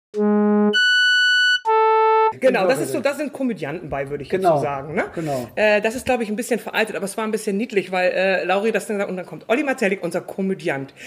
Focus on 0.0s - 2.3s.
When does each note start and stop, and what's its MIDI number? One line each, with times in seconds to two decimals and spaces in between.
0.16 0.69 56
0.73 1.55 90
1.66 2.26 69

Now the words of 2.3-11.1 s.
So, genau, das ist so, das sind Komödianten bei, würde ich Genau. jetzt so sagen. Ne? Genau. Äh, das ist, glaube ich, ein bisschen veraltet, aber es war ein bisschen niedlich, weil äh, Lauri das dann gesagt und dann kommt Olli Martellik, unser Komödiant.